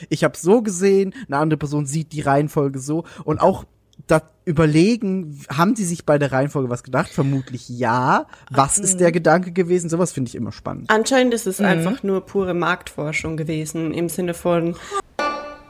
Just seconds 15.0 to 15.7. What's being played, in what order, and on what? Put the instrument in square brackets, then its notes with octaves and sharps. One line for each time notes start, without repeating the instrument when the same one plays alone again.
[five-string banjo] D4